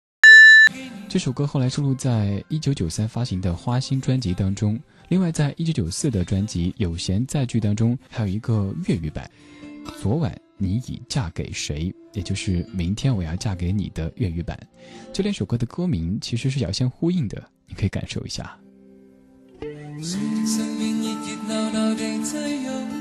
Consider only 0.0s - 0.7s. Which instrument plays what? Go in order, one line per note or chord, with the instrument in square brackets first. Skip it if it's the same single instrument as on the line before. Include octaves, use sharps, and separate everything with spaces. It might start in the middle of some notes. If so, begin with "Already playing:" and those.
[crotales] A6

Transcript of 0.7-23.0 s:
这首歌后来收录在一九九三发行的《花心》专辑当中。另外，在一九九四的专辑《有闲在句》当中，还有一个粤语版。昨晚你已嫁给谁？也就是明天我要嫁给你的粤语版。这两首歌的歌名其实是遥相呼应的，你可以感受一下。